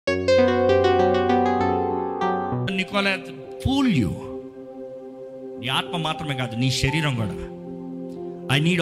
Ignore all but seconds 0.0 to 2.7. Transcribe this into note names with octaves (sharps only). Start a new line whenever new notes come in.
F#2 C#5
C5
B3
F#4
F#2 G4
F#4
F#3 G4
F#4
B3 G4
G#4
F#2 A4
F#2
F#3 G4
B2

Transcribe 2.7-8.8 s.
Nicola fool you నీ ఆత్మ మాత్రమే కాదు నీ శరీరం కూడా. I need